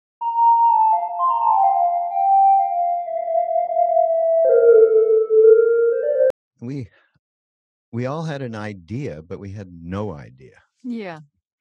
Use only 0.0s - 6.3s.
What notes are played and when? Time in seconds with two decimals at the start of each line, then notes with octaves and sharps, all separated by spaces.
0.21 A#5
0.68 A5
0.80 A5
0.93 F5
1.19 C6
1.30 A#5
1.41 A5
1.52 G5
1.63 F5
2.11 G5
2.59 F5
3.06 E5
3.17 F5
3.27 E5
3.38 F5
3.48 E5
3.58 F5
3.69 E5
3.79 F5
3.89 E5
4.45 C5
4.49 A#4
4.62 A#4
4.72 A4
4.96 A4
5.34 A4
5.44 A#4
5.92 C5
6.03 D5
6.15 C5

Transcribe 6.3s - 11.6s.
we we all had an idea, but we had no idea. Yeah.